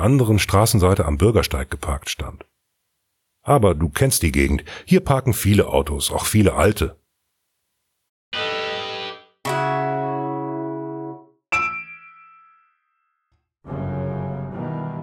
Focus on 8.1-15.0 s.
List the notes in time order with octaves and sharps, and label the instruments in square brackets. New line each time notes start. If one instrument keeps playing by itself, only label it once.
[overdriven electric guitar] G4 B4 [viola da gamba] A4 D#5
[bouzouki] C#3 E4 F#4
[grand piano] E6 D7 E7
[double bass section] G1 F#2 C#3
B2 D#3 E3 G3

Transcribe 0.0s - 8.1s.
anderen Straßenseite am Bürgersteig geparkt stand. Aber du kennst die Gegend, hier parken viele Autos, auch viele alte.